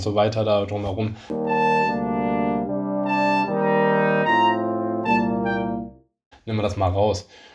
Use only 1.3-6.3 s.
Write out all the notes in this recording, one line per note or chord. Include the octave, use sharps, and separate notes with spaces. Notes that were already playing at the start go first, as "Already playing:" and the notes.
Already playing: D#2 D#3 G3
A5
D2 C3 G3 A#3 D4
C3 G3 D4
A5
D#2 D#3 G3 C4 D#4
A2 F3 C4 A#5
C2 A#2 G3 A#3 A5
G5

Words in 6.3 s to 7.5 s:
nehmen wir das mal raus.